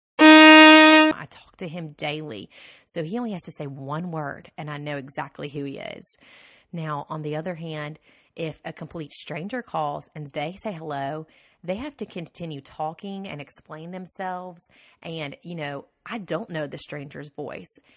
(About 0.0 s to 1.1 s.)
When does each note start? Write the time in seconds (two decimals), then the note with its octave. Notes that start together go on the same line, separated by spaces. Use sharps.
0.20 D#4